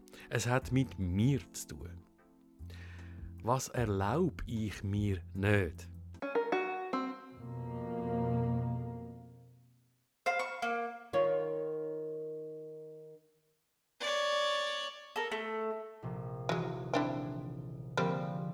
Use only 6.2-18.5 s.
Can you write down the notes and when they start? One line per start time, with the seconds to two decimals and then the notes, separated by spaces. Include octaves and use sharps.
6.22 C#4
6.35 A#4
6.52 F#4
6.93 C4
7.35 F2 B2 A#3
10.26 C5 F5
10.39 C#6
10.62 A#3
11.13 D#3 F4 C#5
14.01 C#5 D5
15.16 A4 A#4
15.32 A3
16.02 A#1 C3
16.49 D#1 E3 F#3 G#3 D#7
16.94 C4 D4 E4
17.97 D3 F3 G3 G#3 A#3 C4